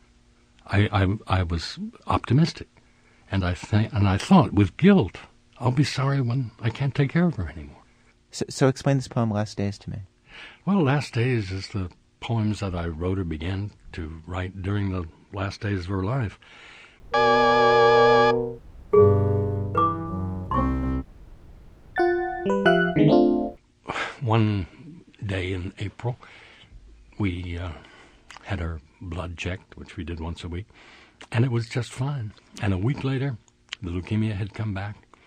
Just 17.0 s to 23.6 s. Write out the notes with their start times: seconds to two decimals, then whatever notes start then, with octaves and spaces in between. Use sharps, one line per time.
17.14 B2 A#4 D5 G#5
18.93 G2 B2 G#4
19.75 E3 B4 D6
20.08 F#2
20.51 C2 C4 C6 C#6
21.96 F4 F#5 A6
22.46 G3 B4
22.65 F3 G4 E5 F5 F#6
22.96 D3 D#3 G#3 B3
23.08 A3 C4 D4 F4